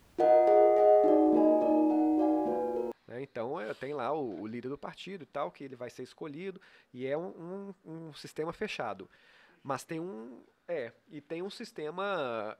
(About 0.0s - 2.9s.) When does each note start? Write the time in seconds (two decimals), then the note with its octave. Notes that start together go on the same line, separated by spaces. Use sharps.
0.19 F4 A#4 D#5 F#5
0.47 G#4 D#5 F#5
0.76 G#4 D#5 F#5
1.04 D#4 F#4 D5
1.33 A#3 F4 A#4 D#5 G#5
1.61 D#4 A#4 D5
1.90 D#4 A#4 D5 F#5
2.17 F#4 D5 F5 G#5
2.46 A#3 F4 B4
2.74 F#4 A#4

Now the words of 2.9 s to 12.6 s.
Né? Então é, tem lá o, o líder do partido e tal, que ele vai ser escolhido, e é um, um- um sistema fechado. Mas tem um. É, e tem um sistema.